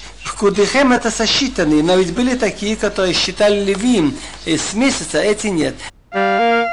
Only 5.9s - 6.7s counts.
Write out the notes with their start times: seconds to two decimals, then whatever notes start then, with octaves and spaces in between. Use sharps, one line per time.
6.15 G3 F5
6.39 A#3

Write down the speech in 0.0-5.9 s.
Пкудыхем это сосчитанные, но ведь были такие, которые считали левиим с месяца, эти нет.